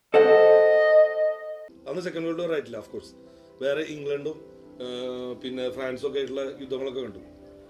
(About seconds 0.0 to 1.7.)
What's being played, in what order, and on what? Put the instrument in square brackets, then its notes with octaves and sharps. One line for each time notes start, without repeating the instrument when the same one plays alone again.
[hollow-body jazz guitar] A4 C5 F#5 [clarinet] D#5